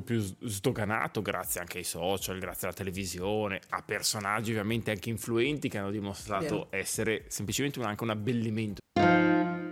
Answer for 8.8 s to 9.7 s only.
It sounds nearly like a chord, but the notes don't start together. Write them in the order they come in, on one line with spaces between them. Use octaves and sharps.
F4 D#4 F3